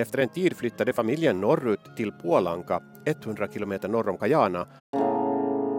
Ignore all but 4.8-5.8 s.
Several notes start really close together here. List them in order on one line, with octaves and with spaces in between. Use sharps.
C#3 A#3 A2 B3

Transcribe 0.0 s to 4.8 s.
efter en tid flyttade familjen norrut till Puolanka 100 kilometer norr om Kajana